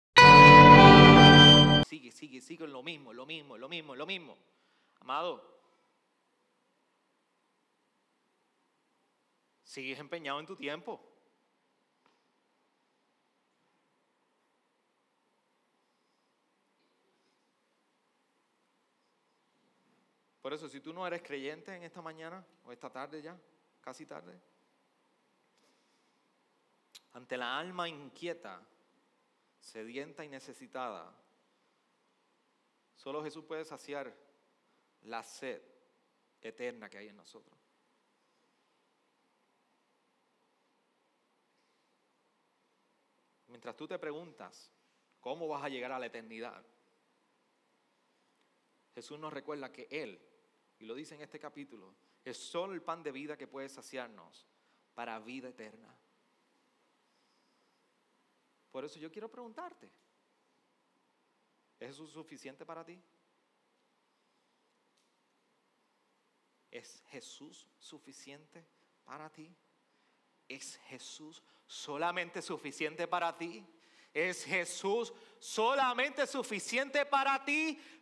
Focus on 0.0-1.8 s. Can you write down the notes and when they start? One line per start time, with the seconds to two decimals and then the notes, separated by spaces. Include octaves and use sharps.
0.18 F#1 D3 B4
0.75 G4
1.18 G6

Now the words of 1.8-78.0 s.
sigue, sigue, sigue en lo mismo, en lo mismo, en lo mismo, en lo mismo. Amado, sigues empeñado en tu tiempo. Por eso, si tú no eres creyente en esta mañana o esta tarde ya, casi tarde, ante la alma inquieta, sedienta y necesitada, solo Jesús puede saciar la sed eterna que hay en nosotros. Mientras tú te preguntas, ¿cómo vas a llegar a la eternidad? Jesús nos recuerda que Él, y lo dice en este capítulo, es solo el pan de vida que puede saciarnos para vida eterna. Por eso yo quiero preguntarte, ¿es Jesús suficiente para ti? ¿Es Jesús suficiente para ti? ¿Es Jesús solamente suficiente para ti? ¿Es Jesús solamente suficiente para ti?